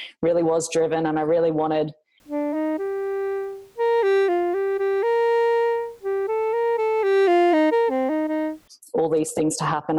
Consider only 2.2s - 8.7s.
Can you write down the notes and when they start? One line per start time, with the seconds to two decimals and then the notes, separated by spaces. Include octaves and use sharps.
2.29 D4
2.54 D#4
2.78 G4
3.78 A#4
4.03 G4
4.28 F4
4.54 G4
4.79 G4
5.03 A#4
6.03 G4
6.28 A4
6.53 A#4
6.78 A4
7.03 G4
7.28 F4
7.53 D#4
7.72 A#4
7.90 C4
8.09 D#4
8.28 D#4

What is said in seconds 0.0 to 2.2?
really was driven, and I really wanted